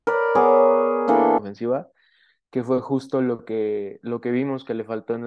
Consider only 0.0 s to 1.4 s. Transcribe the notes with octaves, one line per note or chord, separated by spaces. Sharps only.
A#4 B4 D5
B3 G#4 C#5 D6
E3 A#3 D4 A4